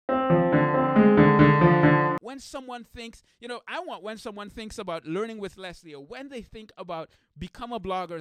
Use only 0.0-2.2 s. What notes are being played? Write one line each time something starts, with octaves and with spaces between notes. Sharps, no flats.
C4
F3
D3
C4
G#3
D3
D3
F3
D3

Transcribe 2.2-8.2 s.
when someone thinks, you know, I want when someone thinks about learning with Leslie or when they think about become a blogger